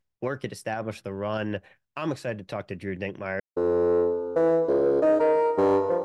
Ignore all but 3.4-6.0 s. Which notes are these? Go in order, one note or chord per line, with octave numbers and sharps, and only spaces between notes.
F2
E3
C#2
D#4
A#4
G2
F3